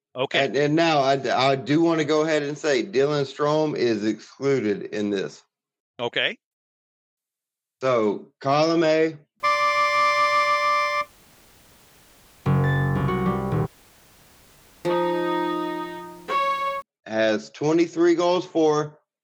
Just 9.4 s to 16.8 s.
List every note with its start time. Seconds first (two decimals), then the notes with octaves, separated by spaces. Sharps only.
9.43 D5 C6 D6
12.46 F#1
12.64 A6
12.95 C2
13.08 F#4
13.26 G3
13.52 D#1
14.85 F3 D#4
16.28 C#5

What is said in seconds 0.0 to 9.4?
Okay. And, and now I, I do want to go ahead and say Dylan Strome is excluded in this. Okay. So column A